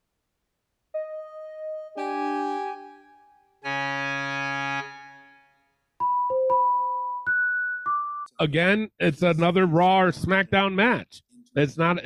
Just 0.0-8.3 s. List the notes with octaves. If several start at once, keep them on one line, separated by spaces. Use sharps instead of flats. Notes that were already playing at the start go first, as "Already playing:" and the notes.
D#5
D4 G4 G#5
C#3 C#4 C#5 G#5
B5
C5
B5
F#6
D6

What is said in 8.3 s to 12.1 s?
Again, it's another Raw or SmackDown match. It's not.